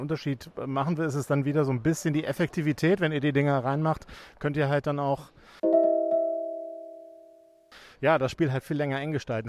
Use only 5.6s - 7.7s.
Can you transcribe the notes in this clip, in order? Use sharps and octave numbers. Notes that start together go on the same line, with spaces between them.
E4 G4 C5 D#5
E5
D#5
E5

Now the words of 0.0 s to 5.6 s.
Unterschied machen will, ist es dann wieder so ein bisschen die Effektivität. Wenn ihr die Dinger reinmacht, könnt ihr halt dann auch